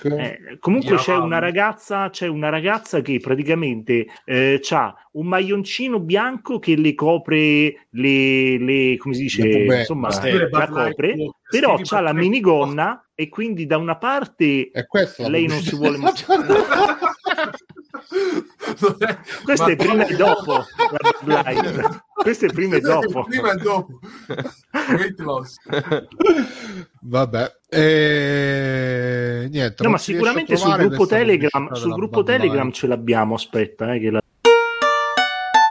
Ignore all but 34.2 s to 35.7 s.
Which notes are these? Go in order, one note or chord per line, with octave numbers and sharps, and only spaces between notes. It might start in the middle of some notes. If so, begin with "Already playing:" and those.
A#4
D5
F#5
A5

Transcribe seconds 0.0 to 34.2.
Eh, comunque c'è una ragazza, c'è una ragazza che praticamente eh, ha un maglioncino bianco che le copre le, le come si dice, Le insomma, Sì. la Light, copre, Walk, però c'ha la minigonna e quindi da una parte è lei non si vuole pubblicità. È- questa ma- è prima e dopo. Questa è prima e dopo. prima e dopo. Weight loss. Vabbè, e... niente. No, ma sicuramente sul gruppo Telegram, sul gruppo Telegram ce l'abbiamo, aspetta, eh, che la